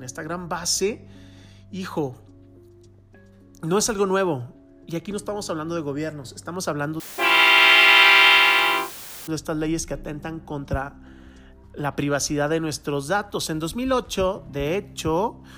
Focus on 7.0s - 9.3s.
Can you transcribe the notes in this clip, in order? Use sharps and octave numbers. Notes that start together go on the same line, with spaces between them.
E3 C#4 E4 F4 G4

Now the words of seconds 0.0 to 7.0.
esta gran base, hijo, no es algo nuevo. Y aquí no estamos hablando de gobiernos, estamos hablando